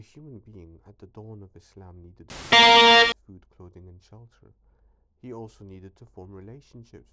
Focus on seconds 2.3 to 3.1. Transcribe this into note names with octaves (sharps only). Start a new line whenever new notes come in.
A#4 F5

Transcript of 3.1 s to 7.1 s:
food, clothing, and shelter. He also needed to form relationships